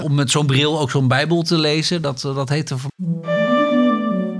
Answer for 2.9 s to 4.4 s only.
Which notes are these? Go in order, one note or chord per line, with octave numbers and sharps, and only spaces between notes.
F#3
E3
E3 D5
A3
B3
D4
B3
A3
F#3